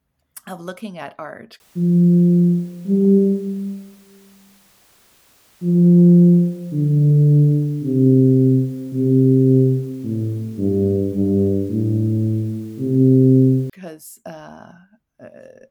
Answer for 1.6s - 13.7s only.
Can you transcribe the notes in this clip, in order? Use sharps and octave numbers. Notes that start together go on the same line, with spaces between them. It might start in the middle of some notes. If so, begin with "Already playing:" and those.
F3
G3
F3
D3
C3
C3
A2
G2
G2
A2
C3